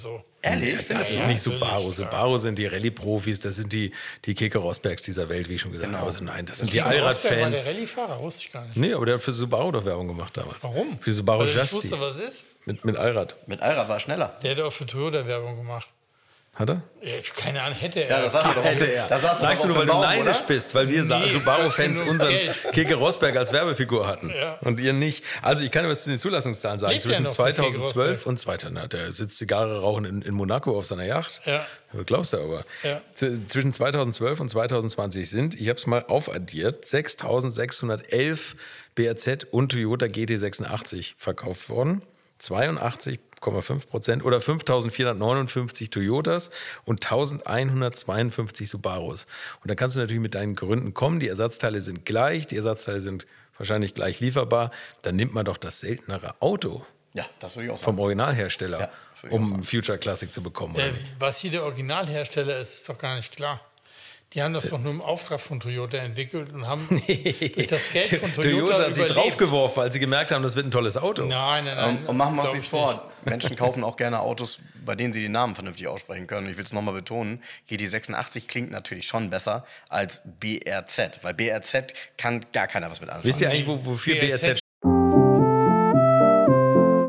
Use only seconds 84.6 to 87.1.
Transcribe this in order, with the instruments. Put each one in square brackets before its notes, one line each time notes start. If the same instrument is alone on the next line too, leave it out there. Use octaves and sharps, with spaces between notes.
[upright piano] F2 [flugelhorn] G4
[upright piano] C3 G3 D4
[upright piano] C3 [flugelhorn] A4
[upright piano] F3 A3
[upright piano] C3 [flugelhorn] E5
[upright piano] G3 A#3 D4
[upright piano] C3 [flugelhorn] C5
[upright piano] F3 A3 C4